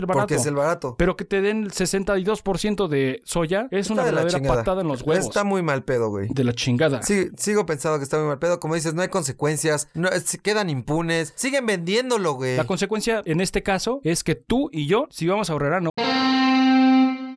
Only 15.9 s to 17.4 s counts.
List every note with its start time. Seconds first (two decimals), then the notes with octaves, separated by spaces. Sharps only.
15.98 A#3
16.04 C4